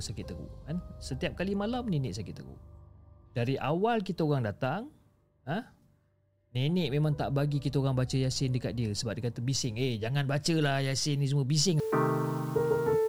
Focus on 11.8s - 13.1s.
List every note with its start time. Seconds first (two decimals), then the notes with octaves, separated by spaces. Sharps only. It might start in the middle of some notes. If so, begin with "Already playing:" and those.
Already playing: A4
11.92 C3 D#3 A3 D#4 G4
12.56 A#4
12.71 A#4
12.86 A4